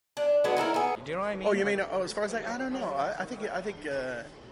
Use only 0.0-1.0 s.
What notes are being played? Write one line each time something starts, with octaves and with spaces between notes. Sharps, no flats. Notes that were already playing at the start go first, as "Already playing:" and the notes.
D4
F#3 G#3 B3 D4
D#4 E4 G#4 A#4
B3 G#4